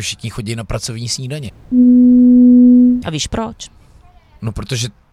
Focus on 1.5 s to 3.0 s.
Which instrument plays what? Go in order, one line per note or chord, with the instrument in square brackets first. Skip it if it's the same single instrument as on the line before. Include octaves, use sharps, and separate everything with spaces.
[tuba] B3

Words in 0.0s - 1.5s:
všichni chodí na pracovní snídaně.